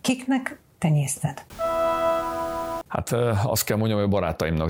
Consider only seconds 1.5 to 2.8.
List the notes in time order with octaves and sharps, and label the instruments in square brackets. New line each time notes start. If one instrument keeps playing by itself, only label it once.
[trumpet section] B3 E4 E5